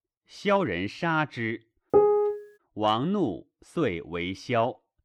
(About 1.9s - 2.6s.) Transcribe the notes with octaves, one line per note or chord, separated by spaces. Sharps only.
G#4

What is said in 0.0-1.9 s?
萧人杀之，